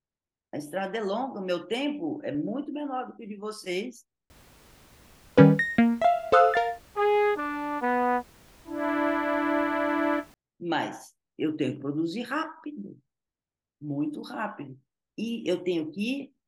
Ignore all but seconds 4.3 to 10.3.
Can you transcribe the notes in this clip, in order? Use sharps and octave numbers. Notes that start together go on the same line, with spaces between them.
D#3 G3 C#4 B4
A#6
A#3
E5 F5
A4 C5 F5 D#6 E6 F#6
A#4 F5 A6
G#4
D4
B3
D4 E4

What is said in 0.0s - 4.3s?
A estrada é longa, meu tempo é muito menor do que o de vocês,